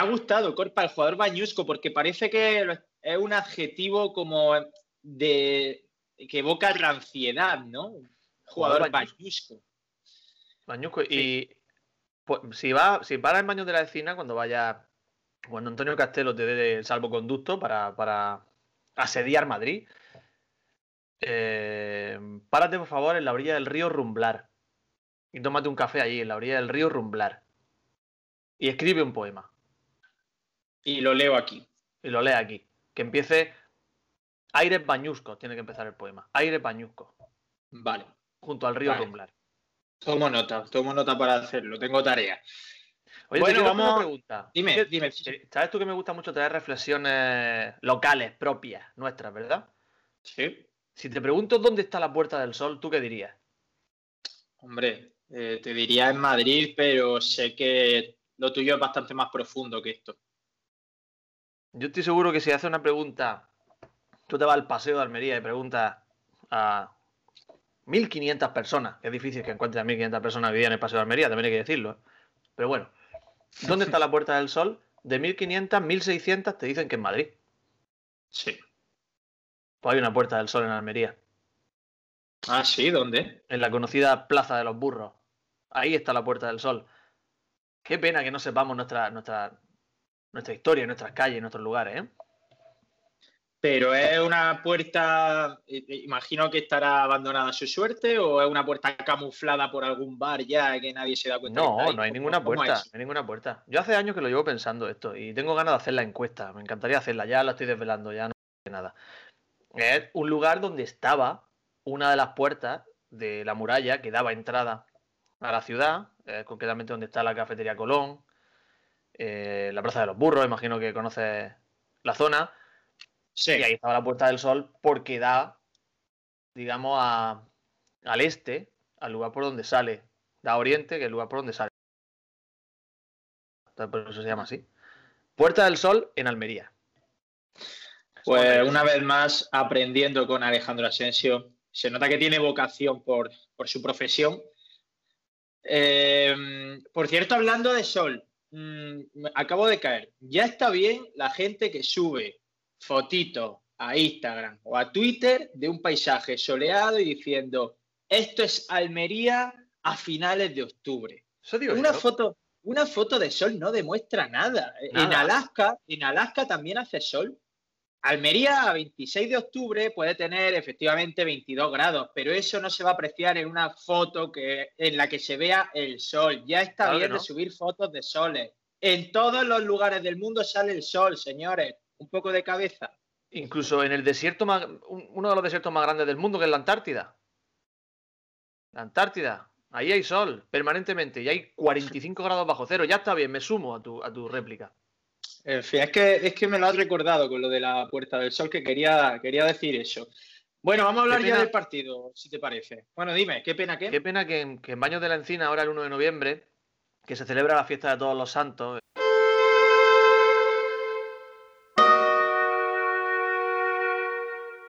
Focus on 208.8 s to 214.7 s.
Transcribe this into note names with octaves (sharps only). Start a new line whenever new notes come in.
A4 C5
F#4 A#4 D#5